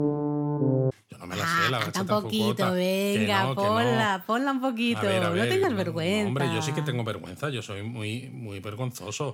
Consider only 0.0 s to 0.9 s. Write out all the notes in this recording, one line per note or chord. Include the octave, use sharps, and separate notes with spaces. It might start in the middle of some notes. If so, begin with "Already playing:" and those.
Already playing: D3
C3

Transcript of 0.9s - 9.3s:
Yo no me la Ah, sé, la bachata un poquito, venga, no, que no. ponla, ponla un poquito. A ver, a ver, no tengas vergüenza. hombre, yo sí que tengo vergüenza. Yo soy muy, muy vergonzoso.